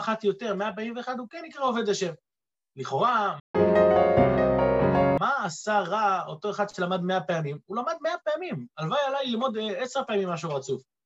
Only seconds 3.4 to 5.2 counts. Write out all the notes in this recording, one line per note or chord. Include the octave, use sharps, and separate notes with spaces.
F#2 F3 G#3 G#4 C5
C5 D#5
F#5
C#5 F5
C2 C3 F#3 C#5 F5
C5 D#5
A#4 C#5
F#2 C#3 G#3
C#5 F5